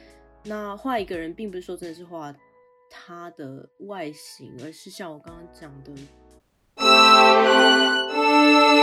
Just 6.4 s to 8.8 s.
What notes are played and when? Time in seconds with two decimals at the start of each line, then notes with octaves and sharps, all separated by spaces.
6.81 A3 C4 G4 E6
7.48 F#6
8.13 D4 A4 E6